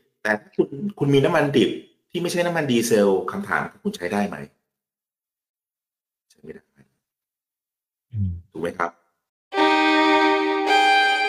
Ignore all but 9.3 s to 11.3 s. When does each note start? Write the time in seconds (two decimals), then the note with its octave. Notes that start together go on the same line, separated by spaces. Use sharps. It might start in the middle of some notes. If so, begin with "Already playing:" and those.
9.54 D#4 G4
10.66 G#4 G5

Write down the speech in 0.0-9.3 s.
แต่ถ้าคุณคุณมีน้ำมันดิบที่ไม่ใช่น้ำมันดีเซลคำถามคือคุณใช้ได้ไหมใช้ไม่ได้อืมถูกไหมครับ